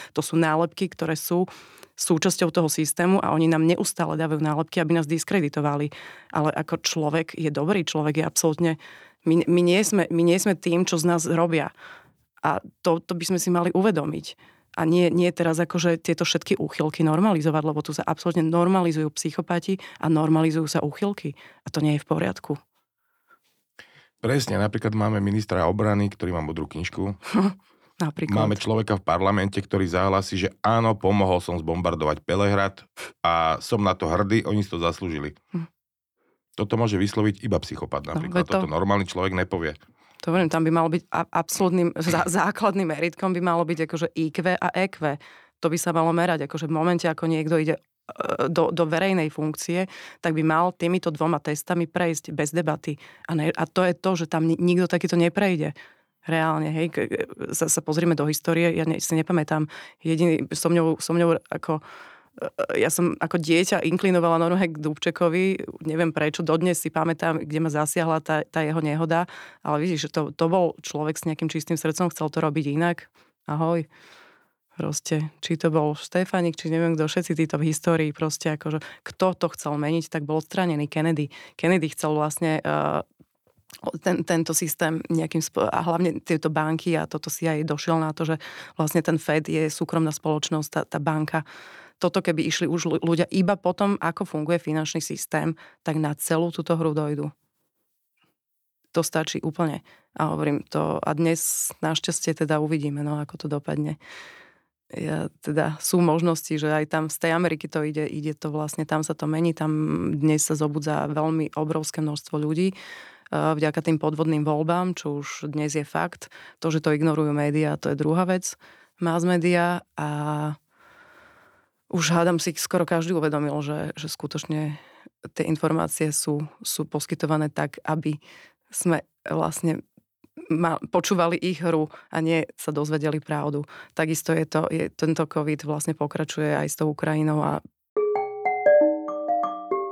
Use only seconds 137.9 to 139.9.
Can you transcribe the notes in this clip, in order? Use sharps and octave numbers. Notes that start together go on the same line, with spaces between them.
G#4
G5
F#5
D5
D#4
D6
F5
D6
G4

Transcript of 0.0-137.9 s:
To sú nálepky, ktoré sú súčasťou toho systému a oni nám neustále dávajú nálepky, aby nás diskreditovali. Ale ako človek je dobrý, človek je absolútne... My, my, nie, sme, my nie sme tým, čo z nás robia. A to, to by sme si mali uvedomiť a nie, nie teraz akože tieto všetky úchylky normalizovať, lebo tu sa absolútne normalizujú psychopati a normalizujú sa úchylky. A to nie je v poriadku. Presne, napríklad máme ministra obrany, ktorý má modrú knižku. Napríklad. Máme človeka v parlamente, ktorý zahlasí, že áno, pomohol som zbombardovať Pelehrad a som na to hrdý, oni si to zaslúžili. Hm. Toto môže vysloviť iba psychopat napríklad. No, to... Toto normálny človek nepovie. To hovorím, tam by malo byť absolútnym základným meritkom by malo byť akože IQ a EQ. To by sa malo merať, akože v momente, ako niekto ide e, do, do verejnej funkcie, tak by mal týmito dvoma testami prejsť bez debaty. A, ne, a to je to, že tam nikto takýto neprejde. Reálne, hej, sa, sa pozrieme do histórie, ja ne, si nepamätám, jediný, so mňou, so mňou ako ja som ako dieťa inklinovala normálne k Dubčekovi, neviem prečo, dodnes si pamätám, kde ma zasiahla tá, tá jeho nehoda, ale vidíš, že to, to bol človek s nejakým čistým srdcom, chcel to robiť inak. Ahoj. Proste, či to bol Štefanik, či neviem kto, všetci títo v histórii, proste akože, kto to chcel meniť, tak bol odstranený Kennedy. Kennedy chcel vlastne uh, ten, tento systém nejakým a hlavne tieto banky a toto si aj došiel na to, že vlastne ten Fed je súkromná spoločnosť, tá, tá banka toto keby išli už ľudia iba potom, ako funguje finančný systém, tak na celú túto hru dojdu. To stačí úplne. A hovorím to, a dnes našťastie teda uvidíme, no ako to dopadne. Ja, teda sú možnosti, že aj tam z tej Ameriky to ide, ide to vlastne, tam sa to mení, tam dnes sa zobudza veľmi obrovské množstvo ľudí vďaka tým podvodným voľbám, čo už dnes je fakt. To, že to ignorujú médiá, to je druhá vec. Mass media a už hádam si skoro každý uvedomil, že, že skutočne tie informácie sú, sú poskytované tak, aby sme vlastne ma, počúvali ich hru a nie sa dozvedeli pravdu. Takisto je to, je, tento COVID vlastne pokračuje aj s tou Ukrajinou a